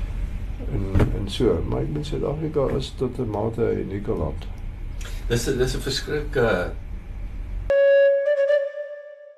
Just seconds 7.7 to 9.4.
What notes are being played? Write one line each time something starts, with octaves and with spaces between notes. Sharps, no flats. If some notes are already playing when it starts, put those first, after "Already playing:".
Already playing: C#5
D5
C#5
D5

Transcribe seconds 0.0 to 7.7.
en en so maar ek dink Suid-Afrika is tot 'n mate 'n unieke land Dis dis 'n verskriklike